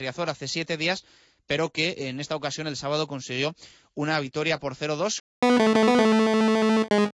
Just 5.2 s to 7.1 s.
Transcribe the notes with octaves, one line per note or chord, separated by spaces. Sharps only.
B3
A3
A3
B3
A3
G#3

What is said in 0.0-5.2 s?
Riazor hace siete días, pero que en esta ocasión el sábado consiguió una victoria por 0-2,